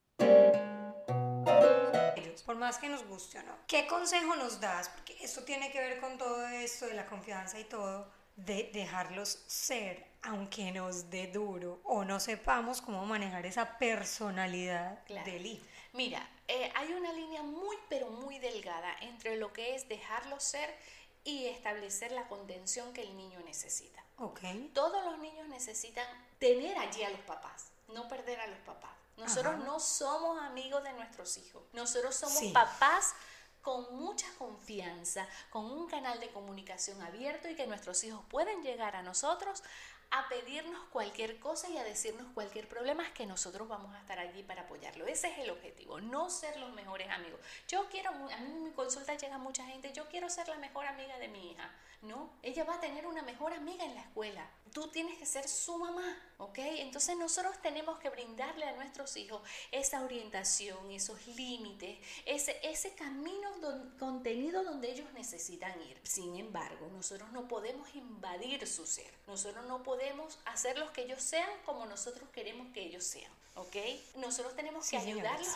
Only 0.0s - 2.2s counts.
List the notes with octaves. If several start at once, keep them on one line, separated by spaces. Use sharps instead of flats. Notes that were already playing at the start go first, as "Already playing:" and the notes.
G3 G#3 A#3 C4 C#4 D5
G#3
B2
D2 C4 D5 D#5 F5 A#5
C4 C#4 B4 C5
E3 D#5 E5 F#5